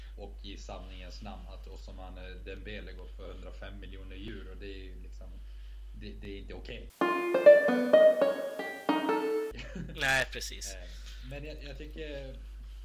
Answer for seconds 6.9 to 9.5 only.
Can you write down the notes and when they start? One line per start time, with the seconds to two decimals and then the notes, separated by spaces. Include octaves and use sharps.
7.01 F4
7.34 C5
7.46 D5
7.68 B3
7.93 D#5
8.21 C#5
8.59 G4
8.89 D#4
9.09 A4